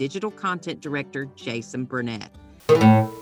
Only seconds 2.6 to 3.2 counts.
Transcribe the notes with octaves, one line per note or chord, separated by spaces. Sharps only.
D#3
E3
A2